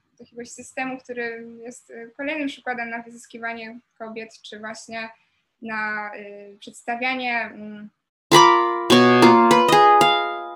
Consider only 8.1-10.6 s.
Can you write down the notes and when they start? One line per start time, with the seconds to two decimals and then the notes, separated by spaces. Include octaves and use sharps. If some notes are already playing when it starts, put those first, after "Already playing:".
8.32 F4 A#4 B5 D6
8.90 B2 C#5
9.22 A#3 F4
9.51 B4
9.68 G#4 D#5
10.01 F5